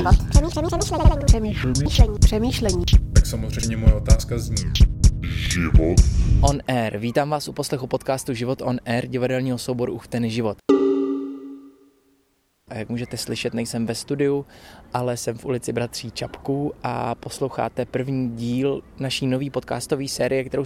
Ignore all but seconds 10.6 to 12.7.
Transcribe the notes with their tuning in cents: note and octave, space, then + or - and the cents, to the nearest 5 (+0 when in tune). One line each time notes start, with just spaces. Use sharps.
C#4 +0 G4 +0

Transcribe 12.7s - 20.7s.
A jak můžete slyšet, nejsem ve studiu, ale jsem v ulici Bratří Čapků a posloucháte první díl naší nový podcastové série, kterou